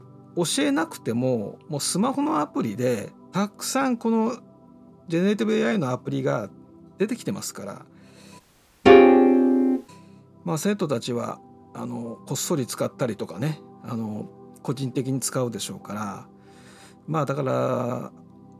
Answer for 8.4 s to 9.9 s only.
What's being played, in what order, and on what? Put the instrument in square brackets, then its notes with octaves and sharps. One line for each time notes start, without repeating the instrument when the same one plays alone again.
[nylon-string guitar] C4 D4 F4 G4 G#4 C#5